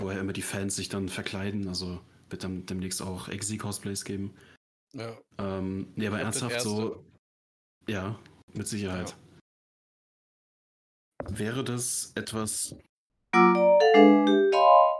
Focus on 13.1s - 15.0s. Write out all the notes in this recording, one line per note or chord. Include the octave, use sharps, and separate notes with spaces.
F#3 A#3 F4 F#5 D6 E6
D5 A#5
A4 F5 F#5
G#3 D4 G#4 B4 E5
G4
C#5 D#5 F5 G#5 B5 C6